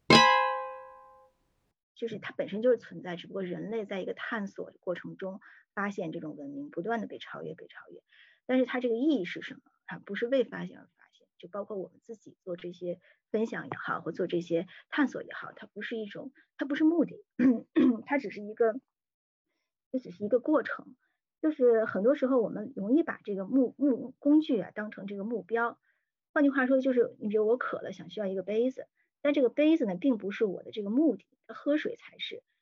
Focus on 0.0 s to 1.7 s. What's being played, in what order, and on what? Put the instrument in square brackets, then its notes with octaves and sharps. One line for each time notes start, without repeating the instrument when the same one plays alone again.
[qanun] C5 G#5 B5